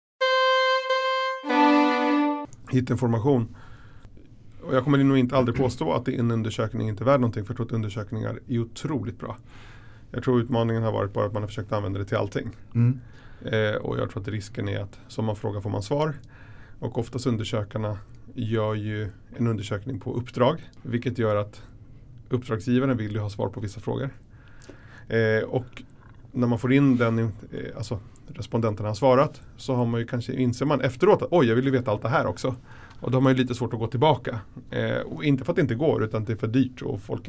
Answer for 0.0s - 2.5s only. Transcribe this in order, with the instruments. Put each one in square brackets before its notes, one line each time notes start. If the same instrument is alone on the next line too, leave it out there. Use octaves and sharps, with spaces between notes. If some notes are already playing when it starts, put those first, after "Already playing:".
[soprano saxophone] C5
C5
[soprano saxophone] B3 [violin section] D4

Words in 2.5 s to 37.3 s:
hitta information. Och jag kommer nog inte aldrig påstå att en undersökning inte är värd någonting för jag tror att undersökningar är otroligt bra. Jag tror utmaningen har varit bara att man har försökt använda det till allting. Mm. Eh, och jag tror att risken är att som man frågar får man svar. Och oftast undersökarna gör ju en undersökning på uppdrag. Vilket gör att uppdragsgivaren vill ju ha svar på vissa frågor. Eh, och när man får in den, eh, alltså respondenten har svarat, så har man ju kanske, inser man efteråt att oj, jag vill ju veta allt det här också. Och då har man ju lite svårt att gå tillbaka. Eh, och inte för att det inte går, utan det är för dyrt och folk